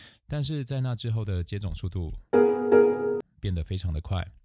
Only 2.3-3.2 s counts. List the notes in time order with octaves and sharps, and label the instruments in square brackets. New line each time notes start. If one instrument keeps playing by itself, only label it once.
[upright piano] B3 [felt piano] G#4 A#4
[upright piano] B3 [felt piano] G#4 A#4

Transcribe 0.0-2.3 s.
但是在那之后的接种速度